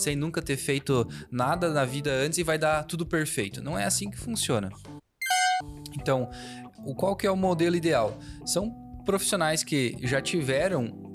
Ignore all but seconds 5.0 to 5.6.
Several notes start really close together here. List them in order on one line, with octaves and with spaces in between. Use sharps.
C7 G6 F#5